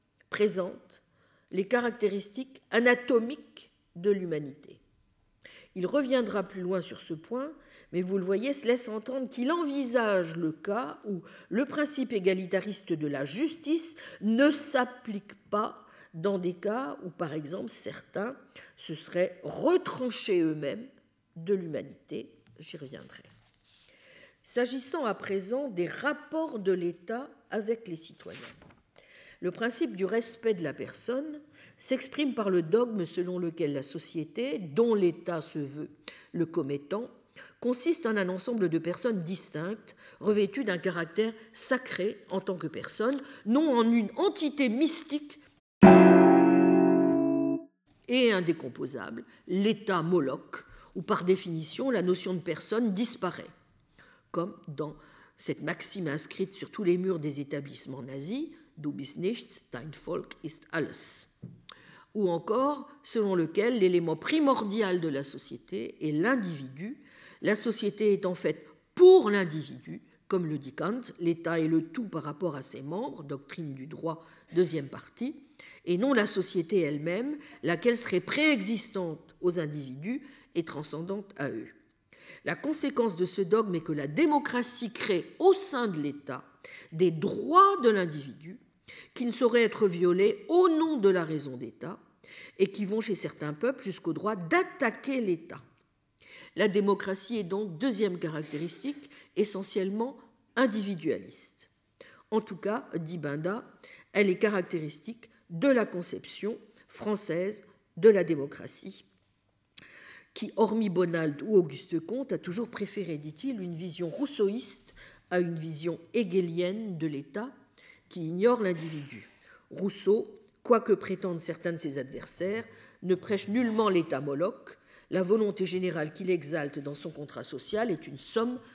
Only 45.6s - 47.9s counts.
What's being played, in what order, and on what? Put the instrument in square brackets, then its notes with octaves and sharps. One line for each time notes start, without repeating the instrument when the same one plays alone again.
[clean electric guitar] C#3 E4 F4 [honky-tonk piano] F#3 G5